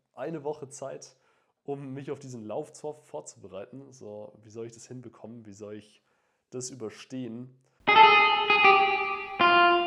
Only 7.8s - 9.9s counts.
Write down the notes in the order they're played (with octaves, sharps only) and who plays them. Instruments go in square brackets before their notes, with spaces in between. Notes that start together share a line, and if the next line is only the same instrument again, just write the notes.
[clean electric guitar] G#4
A4
G#4
G#4
G4
F4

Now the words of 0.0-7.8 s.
eine Woche Zeit, um mich auf diesen Lauf vorzubereiten. So, wie soll ich das hinbekommen? Wie soll ich das überstehen.